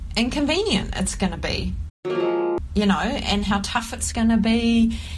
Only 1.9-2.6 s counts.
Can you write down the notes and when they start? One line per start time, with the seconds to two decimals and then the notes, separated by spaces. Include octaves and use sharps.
2.05 F#3
2.10 A#3
2.15 F3
2.20 G#3